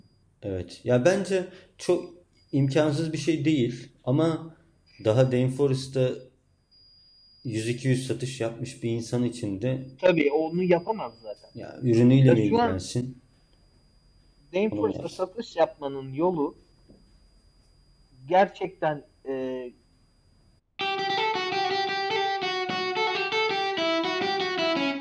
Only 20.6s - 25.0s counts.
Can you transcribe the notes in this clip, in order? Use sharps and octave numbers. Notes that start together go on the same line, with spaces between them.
G4
G4
G4
A4
F#4
G4
F#4
G4
G4
A4
G4
F#4
F#4
A4
F#4
G4
A4
G4
E4
F#4
G4
F#4
E4
C#4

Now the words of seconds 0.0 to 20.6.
Evet. Ya bence çok imkansız bir şey değil ama daha Dameforest'ta 100-200 satış yapmış bir insan için de Tabii onu yapamaz zaten. ya ürünüyle Ya mi ilgilensin? Olamaz. satış yapmanın yolu gerçekten e,